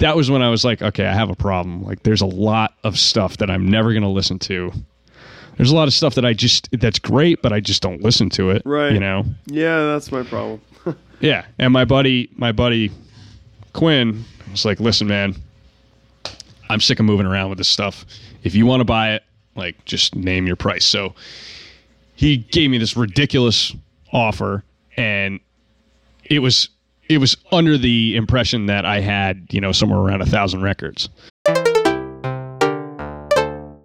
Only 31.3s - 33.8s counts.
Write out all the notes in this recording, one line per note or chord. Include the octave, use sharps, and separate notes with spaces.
E3 D5
C5
A#4
A4
C2 E4 G4
C3
D3 G4 A#4
D2
D5
D2 A4 C5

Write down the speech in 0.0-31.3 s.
that was when I was like, okay, I have a problem. Like, there's a lot of stuff that I'm never going to listen to. There's a lot of stuff that I just, that's great, but I just don't listen to it. Right. You know? Yeah, that's my problem. Yeah. And my buddy, my buddy Quinn was like, listen, man, I'm sick of moving around with this stuff. If you want to buy it, like, just name your price. So he gave me this ridiculous offer, and it was it was under the impression that I had, you know, somewhere around a thousand records.